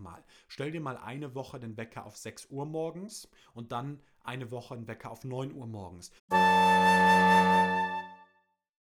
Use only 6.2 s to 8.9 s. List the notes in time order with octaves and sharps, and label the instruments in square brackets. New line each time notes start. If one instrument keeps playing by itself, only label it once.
[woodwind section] F#2 F#3 D5 A5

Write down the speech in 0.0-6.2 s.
mal. Stell dir mal eine Woche den Wecker auf 6 Uhr morgens und dann eine Woche den Wecker auf 9 Uhr morgens.